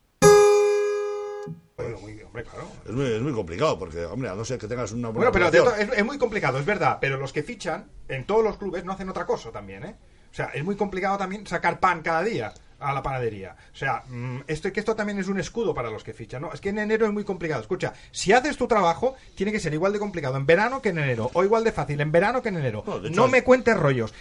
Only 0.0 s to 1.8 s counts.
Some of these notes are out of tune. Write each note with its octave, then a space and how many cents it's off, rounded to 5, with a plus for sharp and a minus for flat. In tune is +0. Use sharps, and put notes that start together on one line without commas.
G#4 -10 C5 -45 D6 +40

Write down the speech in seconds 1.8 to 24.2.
Bueno, ¿eh? muy- hombre, claro. Es muy, es muy complicado, porque, hombre, a no ser que tengas una buena Bueno, pero es, es muy complicado, es verdad. Pero los que fichan en todos los clubes no hacen otra cosa también, ¿eh? O sea, es muy complicado también sacar pan cada día a la panadería. O sea, mm, esto, que esto también es un escudo para los que fichan, ¿no? Es que en enero es muy complicado. Escucha, si haces tu trabajo, tiene que ser igual de complicado en verano que en enero, o igual de fácil en verano que en enero. No, hecho, me cuentes rollos.